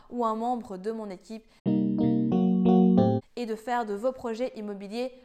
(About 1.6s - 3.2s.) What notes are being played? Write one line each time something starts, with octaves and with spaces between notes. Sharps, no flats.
C3 G3 A#3 D#4
C3 G3 A#3 D#4
F#3 A#3 F#4
F#3 A#3 F#4
A2 A3 C4 G4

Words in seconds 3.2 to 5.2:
et de faire de vos projets immobiliers